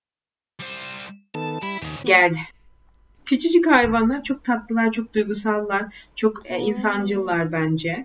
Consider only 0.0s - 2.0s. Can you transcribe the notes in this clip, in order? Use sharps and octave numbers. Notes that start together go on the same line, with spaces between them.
G3 C5
D#3 B3 A4 A5
G3 E4 B5
D#2 G#2 C#3